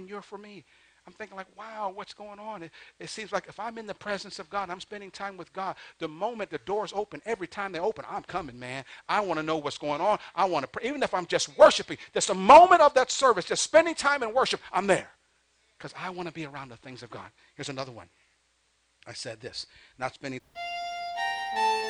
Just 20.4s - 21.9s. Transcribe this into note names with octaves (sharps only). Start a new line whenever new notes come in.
F5
G5 A#5
A3 A5